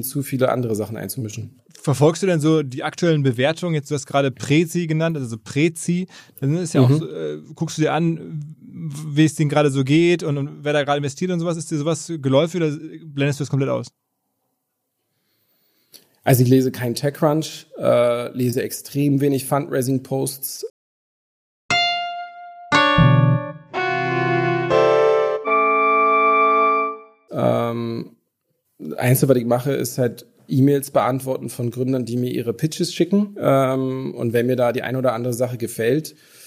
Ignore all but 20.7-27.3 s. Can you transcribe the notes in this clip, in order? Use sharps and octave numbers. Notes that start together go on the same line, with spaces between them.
F5
D4 C#5
B2 D3 E3
C3 E3 F4 F#4
G4 A4 C5 D5 E5
A3 C#4 D6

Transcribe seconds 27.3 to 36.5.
Ähm, Einzige, was ich mache, ist halt E-Mails beantworten von Gründern, die mir ihre Pitches schicken. Ähm, und wenn mir da die eine oder andere Sache gefällt,